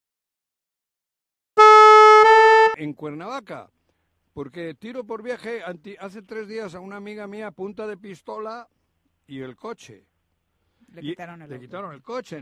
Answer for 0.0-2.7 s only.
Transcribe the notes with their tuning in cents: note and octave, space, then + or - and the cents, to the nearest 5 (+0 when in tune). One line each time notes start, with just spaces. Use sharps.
A4 -40
A4 +10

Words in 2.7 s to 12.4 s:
en Cuernavaca? Porque tiro por viaje hace tres días a una amiga mía punta de pistola y el coche. Le quitaron el, le quitaron el coche,